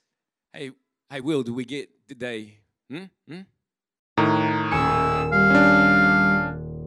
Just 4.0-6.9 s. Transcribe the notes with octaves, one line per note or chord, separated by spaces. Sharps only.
A2 D#3 A#5 F#6
D#1 G#5 E6 C#7
G3 F5
C#4 D4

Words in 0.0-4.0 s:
Hey, hey, Will, do we get, did they, hmm? Hmm?